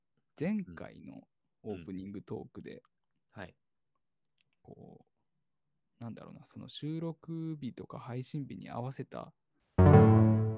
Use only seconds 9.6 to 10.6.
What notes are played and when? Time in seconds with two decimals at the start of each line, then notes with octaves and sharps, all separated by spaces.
9.78 F#2
9.86 D3
9.93 A2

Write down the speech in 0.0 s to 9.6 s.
前回のオープニングトークで、はい。こう、なんだろうな、その収録日とか配信日に合わせた